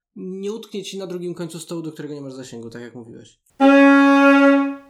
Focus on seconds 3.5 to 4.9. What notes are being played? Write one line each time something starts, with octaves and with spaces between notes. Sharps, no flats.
C#4